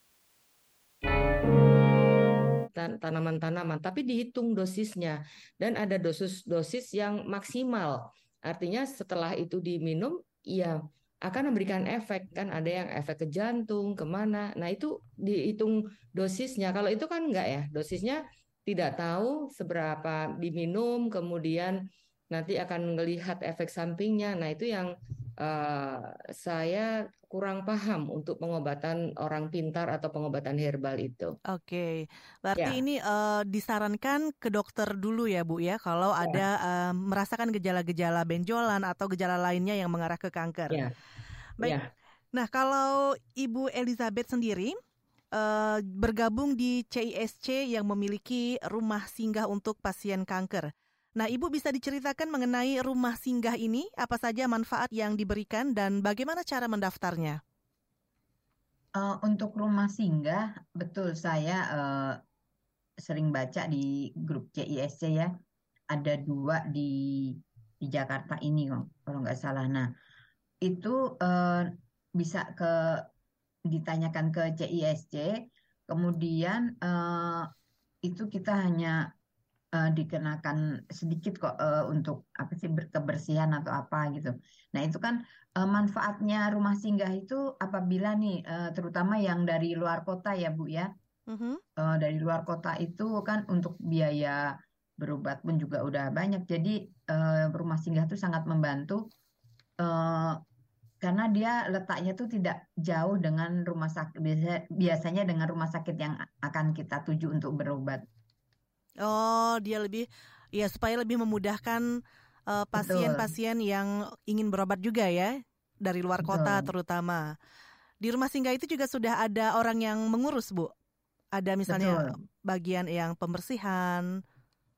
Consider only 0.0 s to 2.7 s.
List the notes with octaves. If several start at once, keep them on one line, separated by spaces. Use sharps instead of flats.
E1 C#3 D4 A4 B4
C#2 C#3 G#3 A#3 A#4 C5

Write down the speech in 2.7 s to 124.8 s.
tan tanaman-tanaman, tapi dihitung dosisnya dan ada dosis-dosis yang maksimal. Artinya setelah itu diminum, ya akan memberikan efek kan? Ada yang efek ke jantung ke mana? Nah itu dihitung dosisnya. Kalau itu kan enggak ya? Dosisnya tidak tahu seberapa diminum kemudian nanti akan melihat efek sampingnya nah itu yang uh, saya kurang paham untuk pengobatan orang pintar atau pengobatan herbal itu. Oke, berarti ya. ini uh, disarankan ke dokter dulu ya Bu ya kalau ya. ada uh, merasakan gejala-gejala benjolan atau gejala lainnya yang mengarah ke kanker. Ya. Baik. Ya. Nah kalau Ibu Elizabeth sendiri uh, bergabung di CISC yang memiliki rumah singgah untuk pasien kanker. Nah, Ibu bisa diceritakan mengenai rumah singgah ini, apa saja manfaat yang diberikan dan bagaimana cara mendaftarnya? Uh, untuk rumah singgah, betul saya uh, sering baca di grup CISC ya, ada dua di di Jakarta ini kalau nggak salah. Nah, itu uh, bisa ke ditanyakan ke CISC, kemudian uh, itu kita hanya uh, dikenakan sedikit kok uh, untuk apa sih kebersihan atau apa gitu. Nah itu kan uh, manfaatnya rumah singgah itu apabila nih uh, terutama yang dari luar kota ya Bu ya, mm-hmm. uh, dari luar kota itu kan untuk biaya berobat pun juga udah banyak. Jadi uh, rumah singgah itu sangat membantu. Uh, karena dia letaknya tuh tidak jauh dengan rumah sakit biasanya dengan rumah sakit yang akan kita tuju untuk berobat. Oh, dia lebih ya supaya lebih memudahkan uh, pasien-pasien yang ingin berobat juga ya dari luar betul. kota terutama. Di rumah singgah itu juga sudah ada orang yang mengurus, Bu. Ada misalnya betul. bagian yang pembersihan.